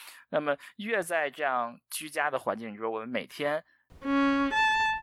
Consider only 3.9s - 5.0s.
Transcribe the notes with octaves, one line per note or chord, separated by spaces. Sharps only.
C#4
A5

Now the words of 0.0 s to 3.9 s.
那么，越在这样居家的环境中，我们每天